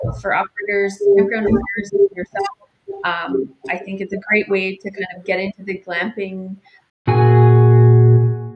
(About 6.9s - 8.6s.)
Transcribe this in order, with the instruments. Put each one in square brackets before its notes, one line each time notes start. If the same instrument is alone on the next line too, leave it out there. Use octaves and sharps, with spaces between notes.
[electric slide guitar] A#2 F#4 G#4 G#5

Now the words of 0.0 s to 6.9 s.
for operators, campground owners, yourself. Um, I think it's a great way to kind of get into the glamping